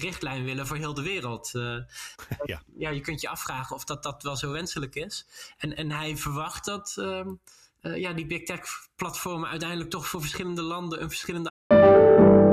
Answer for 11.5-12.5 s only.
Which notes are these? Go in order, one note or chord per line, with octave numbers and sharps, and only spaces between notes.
G2 E3 G3 D5
G4
A4
G4
G2 E3 G3 A4